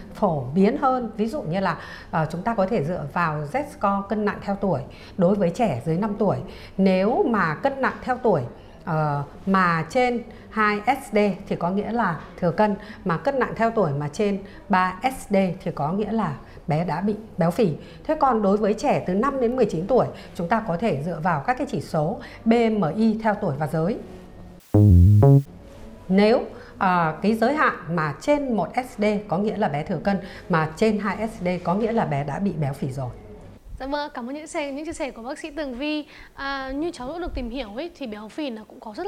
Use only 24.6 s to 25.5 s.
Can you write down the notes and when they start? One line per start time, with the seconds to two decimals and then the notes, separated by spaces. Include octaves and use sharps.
24.74 G#2
24.90 F2
25.06 G#2
25.23 C#3